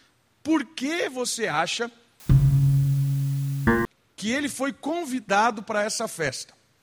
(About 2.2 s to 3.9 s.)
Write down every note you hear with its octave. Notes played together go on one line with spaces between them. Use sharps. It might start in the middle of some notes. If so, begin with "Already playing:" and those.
C#3
A#2